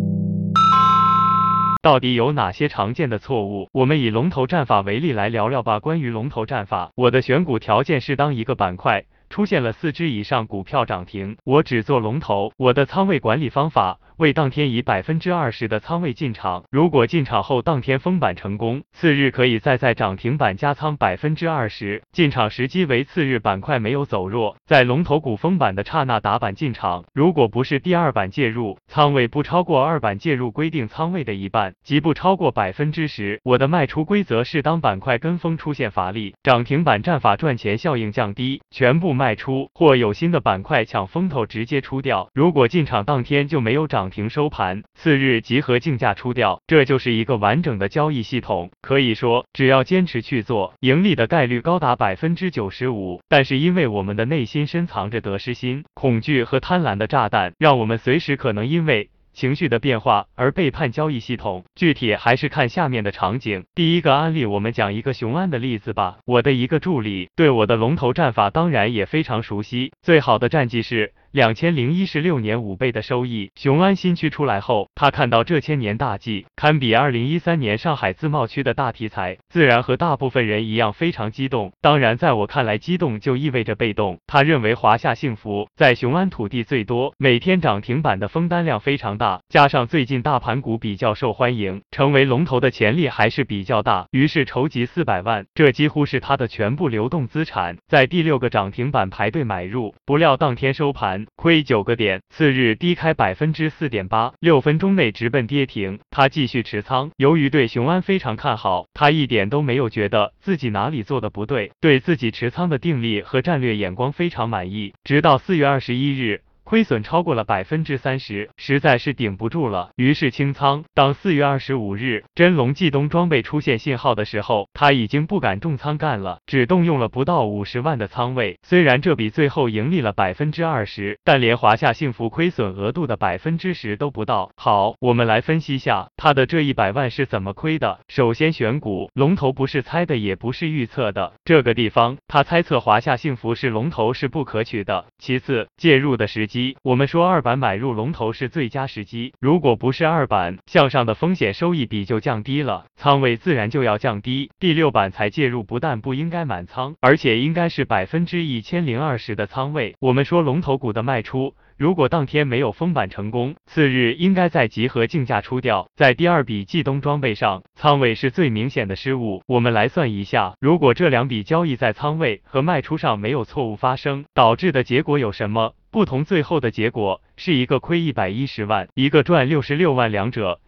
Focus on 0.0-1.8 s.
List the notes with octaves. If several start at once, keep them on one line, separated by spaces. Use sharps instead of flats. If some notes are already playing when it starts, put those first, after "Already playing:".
Already playing: G#2 E3 G3
E6
C6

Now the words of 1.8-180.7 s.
到底有哪些常见的错误？我们以龙头战法为例来聊聊吧。关于龙头战法，我的选股条件是当一个板块出现了四只以上股票涨停，我只做龙头。我的仓位管理方法。为当天以百分之二十的仓位进场，如果进场后当天封板成功，次日可以再在涨停板加仓百分之二十。进场时机为次日板块没有走弱，在龙头股封板的刹那打板进场。如果不是第二板介入，仓位不超过二板介入规定仓位的一半，即不超过百分之十。我的卖出规则是当板块跟风出现乏力，涨停板战法赚钱效应降低，全部卖出，或有新的板块抢风头直接出掉。如果进场当天就没有涨。涨停收盘，次日集合竞价出掉，这就是一个完整的交易系统。可以说，只要坚持去做，盈利的概率高达百分之九十五。但是因为我们的内心深藏着得失心、恐惧和贪婪的炸弹，让我们随时可能因为情绪的变化而背叛交易系统。具体还是看下面的场景。第一个案例，我们讲一个雄安的例子吧。我的一个助理对我的龙头战法当然也非常熟悉，最好的战绩是。两千零一十六年五倍的收益，雄安新区出来后，他看到这千年大计堪比二零一三年上海自贸区的大题材，自然和大部分人一样非常激动。当然，在我看来，激动就意味着被动。他认为华夏幸福在雄安土地最多，每天涨停板的封单量非常大，加上最近大盘股比较受欢迎，成为龙头的潜力还是比较大。于是筹集四百万，这几乎是他的全部流动资产，在第六个涨停板排队买入，不料当天收盘。亏九个点，次日低开百分之四点八，六分钟内直奔跌停。他继续持仓，由于对雄安非常看好，他一点都没有觉得自己哪里做的不对，对自己持仓的定力和战略眼光非常满意。直到四月二十一日。亏损超过了百分之三十，实在是顶不住了，于是清仓。当四月二十五日真龙冀东装备出现信号的时候，他已经不敢重仓干了，只动用了不到五十万的仓位。虽然这比最后盈利了百分之二十，但连华夏幸福亏损额度的百分之十都不到。好，我们来分析下他的这一百万是怎么亏的。首先选股，龙头不是猜的，也不是预测的，这个地方他猜测华夏幸福是龙头是不可取的。其次，介入的时机，我们说二板买入龙头是最佳时机，如果不是二板向上的风险收益比就降低了，仓位自然就要降低。第六板才介入，不但不应该满仓，而且应该是百分之一千零二十的仓位。我们说龙头股的卖出。如果当天没有封板成功，次日应该在集合竞价出掉。在第二笔冀东装备上，仓位是最明显的失误。我们来算一下，如果这两笔交易在仓位和卖出上没有错误发生，导致的结果有什么不同？最后的结果是一个亏一百一十万，一个赚六十六万，两者。